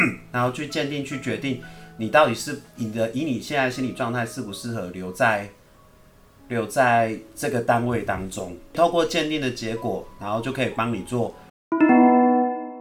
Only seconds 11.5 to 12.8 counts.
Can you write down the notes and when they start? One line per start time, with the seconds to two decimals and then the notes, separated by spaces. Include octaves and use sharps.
11.72 E4
11.81 D#4
11.89 B3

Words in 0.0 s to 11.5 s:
然后去鉴定，去决定。你到底是你的以你现在心理状态适不适合留在留在这个单位当中？透过鉴定的结果，然后就可以帮你做